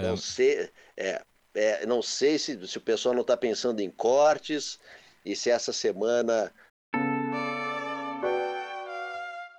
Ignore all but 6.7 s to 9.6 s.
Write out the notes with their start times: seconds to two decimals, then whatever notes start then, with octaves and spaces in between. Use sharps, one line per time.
6.94 C#3 B3 A4
7.33 D5
8.23 F#4 B4 D5 G5
8.89 F5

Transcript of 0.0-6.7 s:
Não sei, é, é, não sei se, se o pessoal não está pensando em cortes e se essa semana